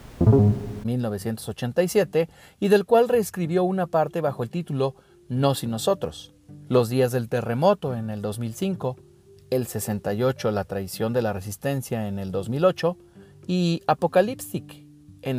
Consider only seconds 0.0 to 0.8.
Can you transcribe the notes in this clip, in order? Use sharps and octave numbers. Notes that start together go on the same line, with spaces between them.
F2
A2
C#3
G#2